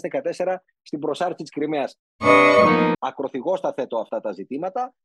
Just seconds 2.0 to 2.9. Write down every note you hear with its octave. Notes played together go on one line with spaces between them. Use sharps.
C3 D4 B4 D#5 C#6
F3 A#3 B3 D#4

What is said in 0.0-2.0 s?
2014 στην προσάρτηση της Κρυμαίας.